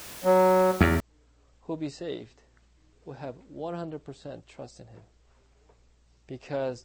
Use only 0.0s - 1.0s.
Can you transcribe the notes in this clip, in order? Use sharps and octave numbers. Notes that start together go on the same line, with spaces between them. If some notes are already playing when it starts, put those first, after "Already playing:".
F#3
E2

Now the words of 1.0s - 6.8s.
who'll be saved will have 100% trust in Him. Because